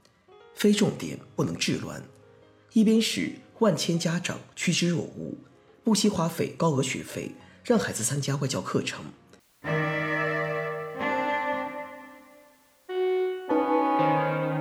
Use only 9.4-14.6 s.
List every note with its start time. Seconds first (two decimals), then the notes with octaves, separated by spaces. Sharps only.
9.63 D#3 D5 E5
10.94 C4 D4
12.89 F#4
13.49 B3 C#4 D#4 B4 A5
13.99 D#3 C5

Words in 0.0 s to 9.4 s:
非重点不能治乱。一边是万千家长趋之若鹜，不惜花费高额学费。让孩子参加外教课程，